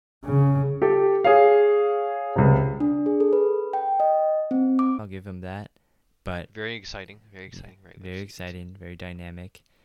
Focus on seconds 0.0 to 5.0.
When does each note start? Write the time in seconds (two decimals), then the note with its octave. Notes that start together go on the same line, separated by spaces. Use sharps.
0.24 C#3
0.82 G4 A4
1.24 G#4 C#5 F5
2.36 C#2 C3
2.80 D4
3.06 G#4
3.20 A4
3.33 B4
3.73 G5
4.00 D#5
4.51 C4
4.79 D6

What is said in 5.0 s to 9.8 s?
I'll give them that. But Very exciting. Very exciting. Right. very exciting, very dynamic.